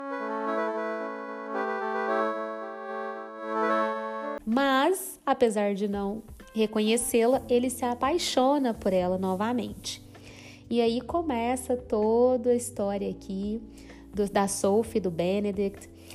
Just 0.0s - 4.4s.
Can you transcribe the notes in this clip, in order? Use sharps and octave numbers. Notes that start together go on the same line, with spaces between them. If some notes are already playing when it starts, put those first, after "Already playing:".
Already playing: C#4
B4
A3
A4
E4 C#5
B4
A4
A3 B4
C#4
A3
G4 B4
B4
A3 A4
B4
E4 C#5
A3
G4
A3
E4
A3
A4
B4
A4 C#5
A3
D4